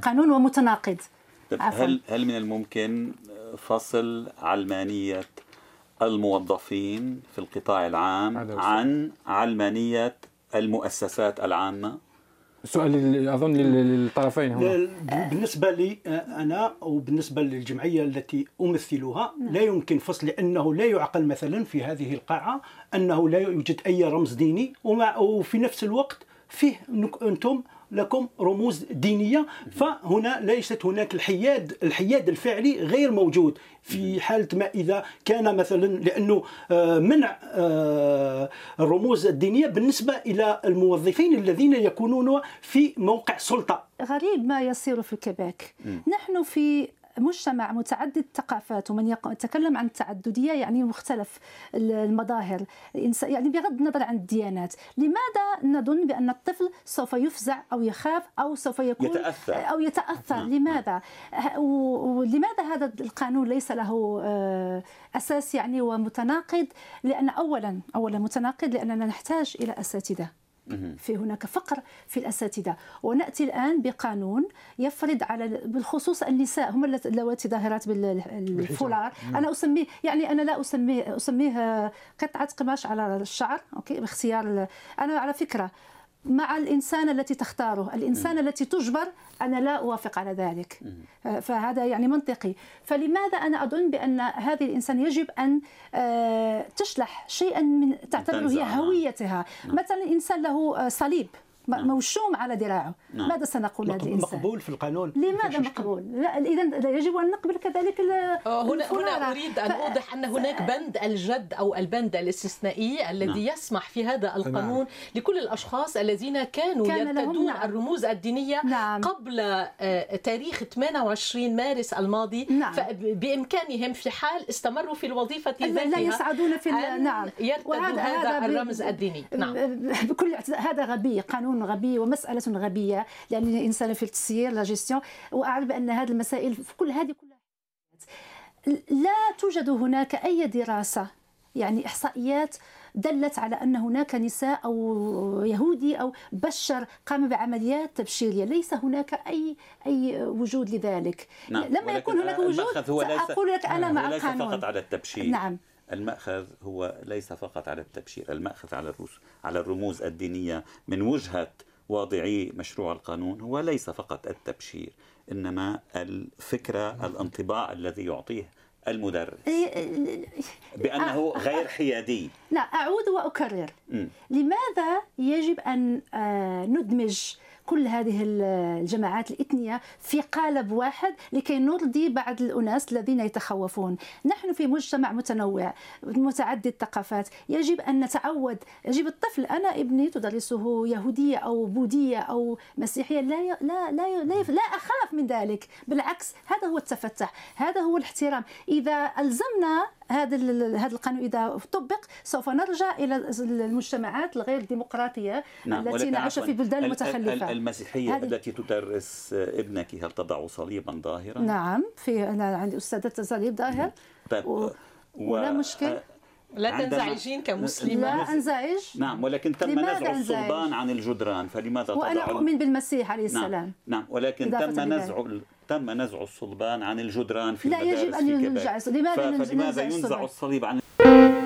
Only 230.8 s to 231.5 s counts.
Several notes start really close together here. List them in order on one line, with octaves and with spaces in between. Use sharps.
A#4 B4 C4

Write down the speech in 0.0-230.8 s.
القانون ومتناقض. هل هل من الممكن فصل علمانية الموظفين في القطاع العام عن علمانية المؤسسات العامة؟ السؤال أظن للطرفين هنا. بالنسبة لي أنا وبالنسبه للجمعية التي أمثلها لا يمكن فصل لأنه لا يعقل مثلا في هذه القاعة أنه لا يوجد أي رمز ديني ومع وفي نفس الوقت فيه أنتم لكم رموز دينية فهنا ليست هناك الحياد الحياد الفعلي غير موجود. في حالة ما اذا كان مثلا لأنه آه، منع آه، الرموز الدينية بالنسبة إلى الموظفين الذين يكونون في موقع سلطة. غريب ما يصير في كيبيك نحن في مجتمع متعدد الثقافات ومن يتكلم عن التعددية يعني مختلف المظاهر. يعني بغض النظر عن الديانات. لماذا نظن بأن الطفل سوف يفزع أو يخاف أو سوف يكون يتأثر؟ أو يتأثر؟ نعم. لماذا؟ ولماذا هذا القانون ليس له آه، أساس يعني ومتناقض؟ لأن أولا أولا متناقض لأننا نحتاج إلى أساتذة. في هناك فقر في الأساتذة. ونأتي الآن بقانون يفرض على بالخصوص النساء هم اللواتي ظاهرات بالفولار أنا اسميه يعني أنا لا اسميه أسميه قطعة قماش على الشعر OK؟ باختيار أنا على فكرة مع الإنسان التي تختاره الإنسان التي تجبر أنا لا أوافق على ذلك. فهذا يعني منطقي. فلماذا أنا أظن بأن هذه الإنسان يجب أن آه، تشلح شيئا من تعتبره هي هويتها؟ نعم. مثلا إنسان له آه، صليب. نعم. موشوم على ذراعه نعم. ماذا سنقول لهذا الإنسان مقبول في القانون لماذا مقبول لا اذا يجب أن نقبل كذلك آه، هنا هنا أريد أن أوضح أن هناك بند الجد أو البند الاستثنائي الذي نعم. يسمح في هذا القانون نعم. لكل الأشخاص الذين كانوا كان يرتدون نعم. الرموز الدينية نعم. قبل آه، تاريخ 28 مارس الماضي نعم. فبامكانهم في حال استمروا في الوظيفة ذاتها لا يسعدون في نعم يرتدوا هذا الرمز الديني نعم بكل هذا غبي قانون قانون غبي ومسألة غبية لأن الإنسان في التسيير لا جيستيون. وأعرف أن هذه المسائل في كل هذه كلها لا توجد هناك أي دراسة يعني إحصائيات دلت على أن هناك نساء أو يهودي أو بشر قام بعمليات تبشيرية. ليس هناك أي أي وجود لذلك. نعم. لما يكون هناك وجود هو ليس لك أنا مع ليس القانون. فقط على التبشير. نعم. المأخذ هو ليس فقط على التبشير المأخذ على على الرموز الدينية. من وجهة واضعي مشروع القانون هو ليس فقط التبشير إنما الفكرة الانطباع الذي يعطيه المدرس. بأنه آه. غير حيادي. لا أعود وأكرر. لماذا يجب أن آه، ندمج كل هذه الجماعات الإثنية في قالب واحد لكي نرضي بعض الأناس الذين يتخوفون. نحن في مجتمع متنوع متعدد الثقافات. يجب أن نتعود يجب الطفل أنا ابني تدرسه يهودية أو بوذية أو مسيحية لا ي... لا لا, لا, لا أخاف من ذلك. بالعكس هذا هو التفتح هذا هو الاحترام. إذا ألزمنا هذا هذا القانون إذا طبق سوف نرجع إلى المجتمعات الغير ديمقراطية نعم التي نعيش في بلدان متخلفة. المسيحية هذه التي تدرس ابنك هل تضع صليبا ظاهرا؟ نعم في أنا عندي أستاذة صليب ظاهر. طيب و... ولا مشكله لا تنزعجين كمسلمة. لا أنزعج. نعم ولكن تم نزع الصلبان عن الجدران فلماذا وأنا أؤمن بالمسيح عليه السلام. نعم, نعم ولكن تم نزع تم نزع الصلبان عن الجدران في لا يجب أن ينزع لماذا فلماذا ينزع الصليب عن